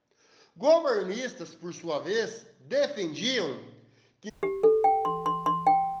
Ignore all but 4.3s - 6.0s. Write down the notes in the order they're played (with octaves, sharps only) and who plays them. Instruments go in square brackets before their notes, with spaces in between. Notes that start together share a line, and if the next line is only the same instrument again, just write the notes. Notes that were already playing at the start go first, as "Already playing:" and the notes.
[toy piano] G4
A4
G5
C6
C6
C6
G5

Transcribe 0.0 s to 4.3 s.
Governistas, por sua vez, defendiam que